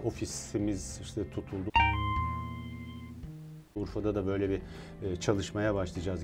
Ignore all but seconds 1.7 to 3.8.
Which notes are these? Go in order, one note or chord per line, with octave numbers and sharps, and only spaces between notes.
D2 G#2 G5 A#5
C6
E2 A#2
D#3